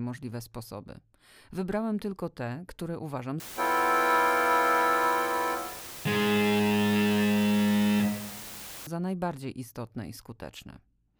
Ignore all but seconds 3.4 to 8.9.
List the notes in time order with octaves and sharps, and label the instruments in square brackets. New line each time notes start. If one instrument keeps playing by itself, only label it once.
[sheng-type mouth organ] B3 E4 F4 A4 C#5 G5
[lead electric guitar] G#2 G#3